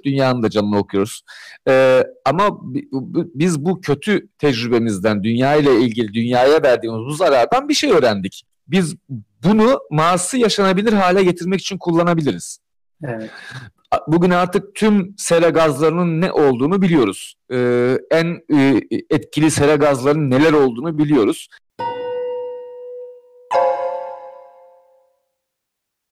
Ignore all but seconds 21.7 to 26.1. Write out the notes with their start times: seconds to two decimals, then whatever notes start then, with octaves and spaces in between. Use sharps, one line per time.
21.79 B4 A#5
23.51 C5 C#5 F5 G#5 A5 B5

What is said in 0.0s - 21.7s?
Dünyanın da canını okuyoruz. Ee, ama biz bu kötü tecrübemizden, dünya ile ilgili dünyaya verdiğimiz bu zarardan bir şey öğrendik. Biz bunu Mars'ı yaşanabilir hale getirmek için kullanabiliriz. Evet. Bugün artık tüm sera gazlarının ne olduğunu biliyoruz. Ee, en e, etkili sera gazlarının neler olduğunu biliyoruz.